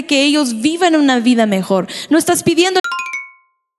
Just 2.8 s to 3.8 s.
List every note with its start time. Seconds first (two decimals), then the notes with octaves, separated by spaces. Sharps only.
2.84 F6
2.92 C6
2.99 D#7
3.06 D7
3.13 C#7